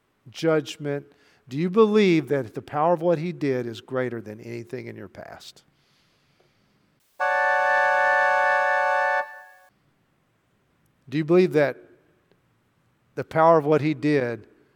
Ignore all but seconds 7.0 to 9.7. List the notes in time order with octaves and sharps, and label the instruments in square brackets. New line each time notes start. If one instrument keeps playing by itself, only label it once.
[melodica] C#5 D5 F#5 A5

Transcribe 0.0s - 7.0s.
judgment. Do you believe that the power of what He did is greater than anything in your past?